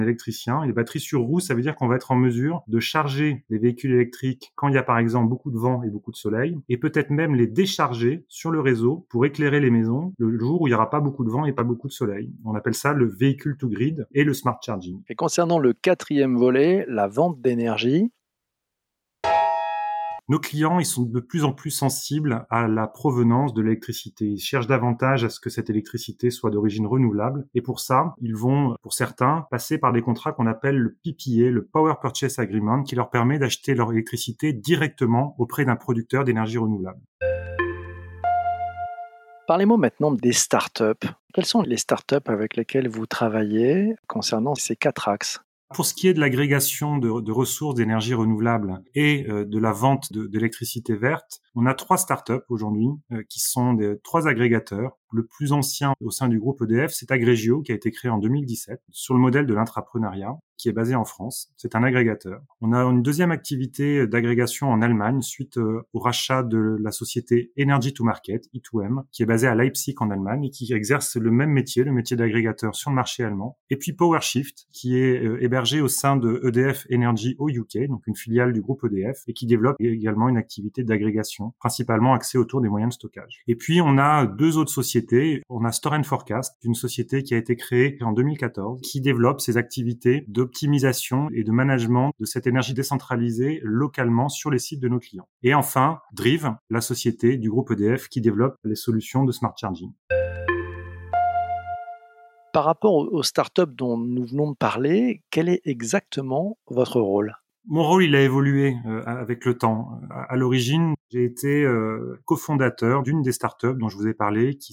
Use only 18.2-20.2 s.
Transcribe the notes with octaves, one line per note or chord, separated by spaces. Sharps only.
E5 G#5 A#5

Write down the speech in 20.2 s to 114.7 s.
Nos clients, ils sont de plus en plus sensibles à la provenance de l'électricité. Ils cherchent davantage à ce que cette électricité soit d'origine renouvelable. Et pour ça, ils vont, pour certains, passer par des contrats qu'on appelle le PPA, le Power Purchase Agreement, qui leur permet d'acheter leur électricité directement auprès d'un producteur d'énergie renouvelable. Parlez-moi maintenant des startups. Quelles sont les startups avec lesquelles vous travaillez concernant ces quatre axes? Pour ce qui est de l'agrégation de, ressources d'énergie renouvelable et euh, de la vente d'électricité verte, on a trois startups aujourd'hui euh, qui sont des trois agrégateurs. Le plus ancien au sein du groupe EDF, c'est Agrégio qui a été créé en 2017 sur le modèle de l'intrapreneuriat. Qui est basé en France. C'est un agrégateur. On a une deuxième activité d'agrégation en Allemagne suite euh, au rachat de la société Energy to Market, E2M, qui est basée à Leipzig en Allemagne et qui exerce le même métier, le métier d'agrégateur sur le marché allemand. Et puis PowerShift, qui est euh, hébergé au sein de EDF Energy au UK, donc une filiale du groupe EDF, et qui développe également une activité d'agrégation, principalement axée autour des moyens de stockage. Et puis on a deux autres sociétés. On a Store and Forecast, une société qui a été créée en 2014, qui développe ses activités d'optimisation et de management de cette énergie décentralisée localement sur les sites de nos clients. Et enfin, Drive, la société du groupe EDF qui développe les solutions de smart charging. Par rapport aux startups dont nous venons de parler, quel est exactement votre rôle? Mon rôle, il a évolué euh, avec le temps. À, l'origine, j'ai été euh, cofondateur d'une des startups dont je vous ai parlé, qui